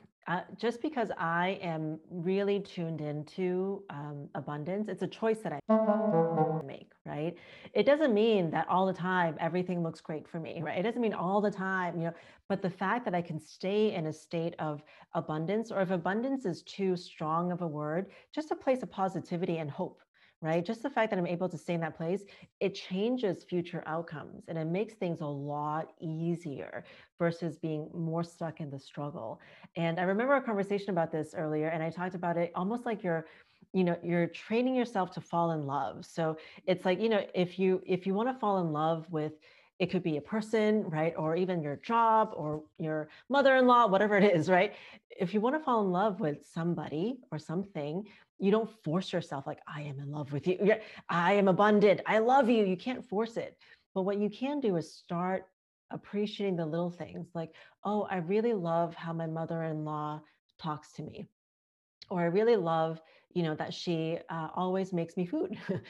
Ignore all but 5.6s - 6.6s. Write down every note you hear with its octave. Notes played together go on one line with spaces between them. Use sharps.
A3
G#3
E3
D#3